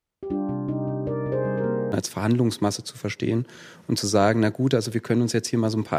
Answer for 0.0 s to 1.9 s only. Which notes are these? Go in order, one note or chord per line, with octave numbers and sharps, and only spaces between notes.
G4
G3 D4 F4
C3
C3 D#4 G4
C3
C3 A#4 D5
C3
G#4 C5
G3
G4 A#4
A#3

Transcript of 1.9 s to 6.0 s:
als Verhandlungsmasse zu verstehen und zu sagen, na gut, also wir können uns jetzt hier mal so ein paar